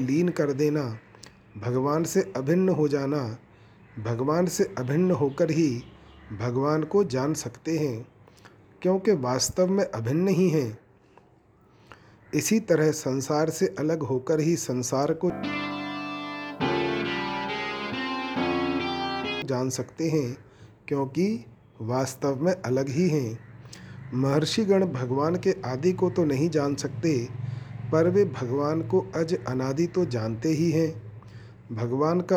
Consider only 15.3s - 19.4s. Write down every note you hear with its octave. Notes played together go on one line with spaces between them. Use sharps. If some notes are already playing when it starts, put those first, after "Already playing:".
Already playing: G2 D3 G3 C4 E4
D4
D#2 C#3 F3 A3
G3
G#3
C4
F2 D3 F3 C#4
G4
G#4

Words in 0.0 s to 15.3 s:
लीन कर देना, भगवान से अभिन्न हो जाना, भगवान से अभिन्न होकर ही भगवान को जान सकते हैं, क्योंकि वास्तव में अभिन्न ही हैं। इसी तरह संसार से अलग होकर ही संसार को